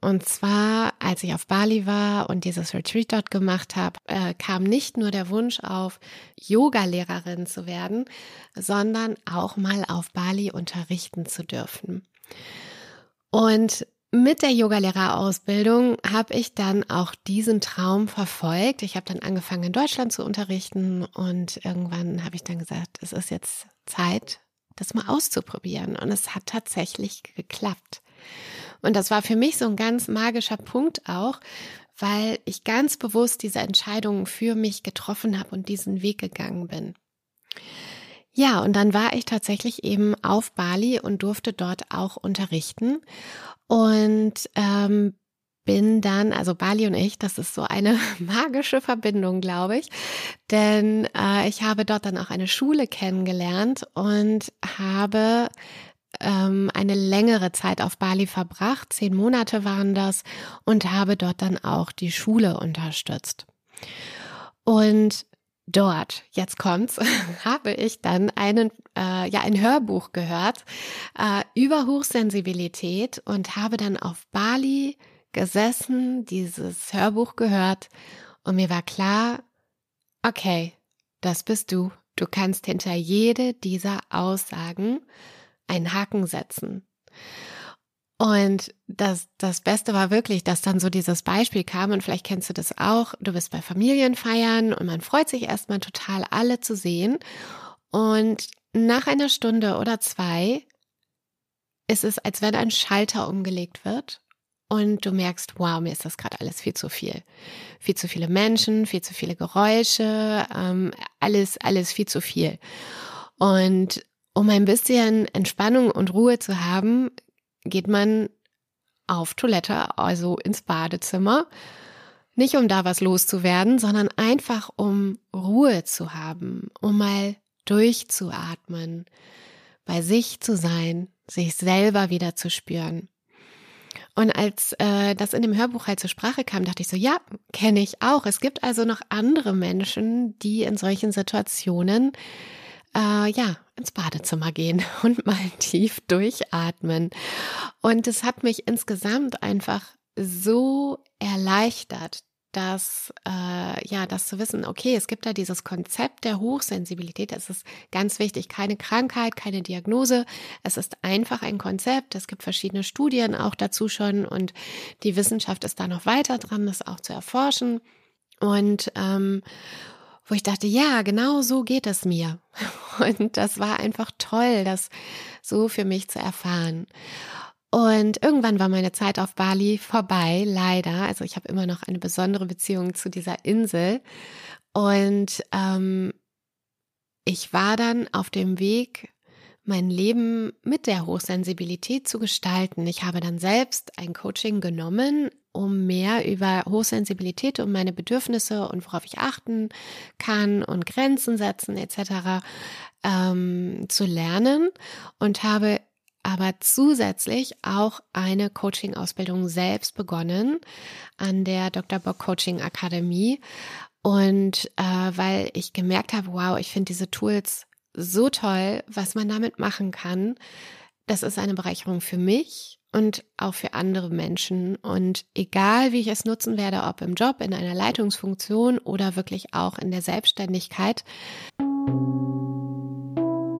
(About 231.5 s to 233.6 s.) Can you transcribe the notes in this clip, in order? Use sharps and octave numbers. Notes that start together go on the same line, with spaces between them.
C#4
C3
E4